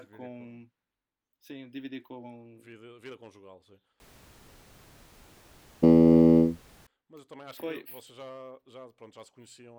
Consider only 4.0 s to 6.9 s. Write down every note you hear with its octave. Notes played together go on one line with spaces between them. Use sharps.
E2